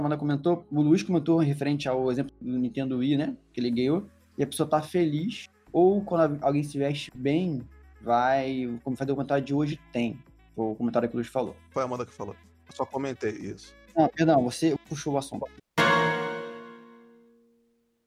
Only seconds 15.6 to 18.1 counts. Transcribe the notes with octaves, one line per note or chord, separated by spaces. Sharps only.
A#3 F4 C5 C#5 F#5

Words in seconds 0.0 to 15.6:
a Amanda comentou, o Luiz comentou referente ao exemplo do Nintendo Wii, né? Que ele ganhou, e a pessoa tá feliz, ou quando alguém se veste bem, vai, como fazer o comentário de hoje, tem. Foi o comentário que o Luiz falou. foi a Amanda que falou. Eu só comentei isso. Não, perdão, você puxou o assunto.